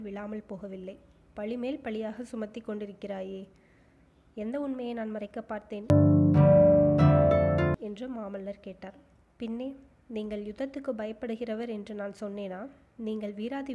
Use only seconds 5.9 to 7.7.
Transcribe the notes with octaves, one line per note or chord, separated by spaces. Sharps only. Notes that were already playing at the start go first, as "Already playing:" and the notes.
Already playing: G2 D3 F3 A3
D2 D3 G3
F2 D3 G3 E5
A4
F4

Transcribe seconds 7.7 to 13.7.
என்று மாமல்லர் கேட்டார். பின்னே நீங்கள் யுத்தத்துக்கு பயப்படுகிறவர் என்று நான் சொன்னேனா? நீங்கள் வீராதி